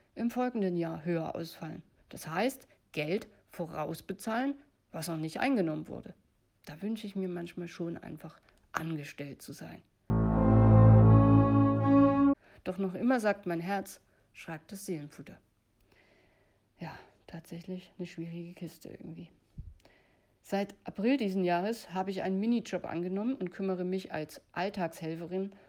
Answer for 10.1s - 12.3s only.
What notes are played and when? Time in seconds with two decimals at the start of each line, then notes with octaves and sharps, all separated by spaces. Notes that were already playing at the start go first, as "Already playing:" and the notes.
Already playing: A1 A2
10.32 C4
11.06 C#4
11.80 C#4